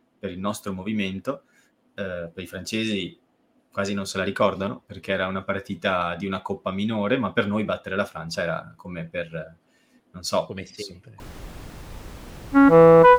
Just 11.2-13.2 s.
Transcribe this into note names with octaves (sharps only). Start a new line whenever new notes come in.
C#4
E3
B4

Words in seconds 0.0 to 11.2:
per il nostro movimento. Eh, per i francesi quasi non se la ricordano perché era una partita di una coppa minore, ma per noi battere la Francia era come per, non so, come sempre,